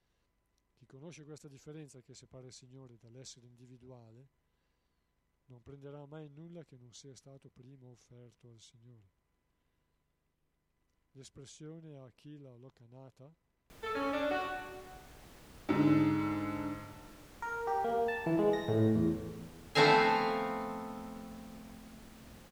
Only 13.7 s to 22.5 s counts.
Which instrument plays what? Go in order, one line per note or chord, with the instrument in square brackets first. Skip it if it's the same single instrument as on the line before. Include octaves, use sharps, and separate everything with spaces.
[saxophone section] A4
C#4
D4
F#4
[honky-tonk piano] G#2 D3
[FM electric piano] A#4
G4
A#3
A5
E3
G#3
A#6
A2
E2
[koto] F3 A3 B3 C4 F5 G#5